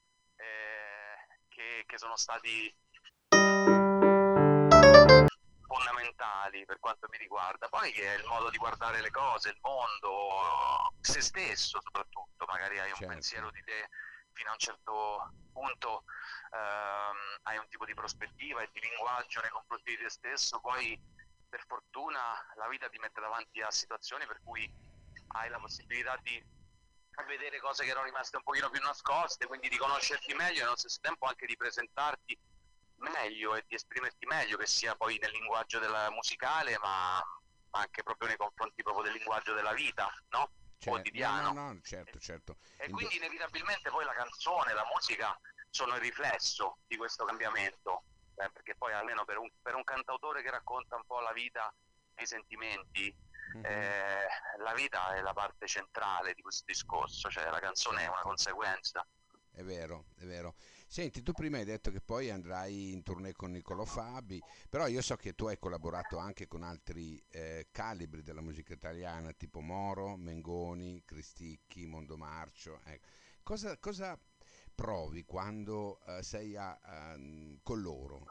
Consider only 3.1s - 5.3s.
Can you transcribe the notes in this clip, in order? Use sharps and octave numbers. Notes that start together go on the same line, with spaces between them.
G3 D#5
G3
G3
D3
D2 E5
C#5
D5
D3 C5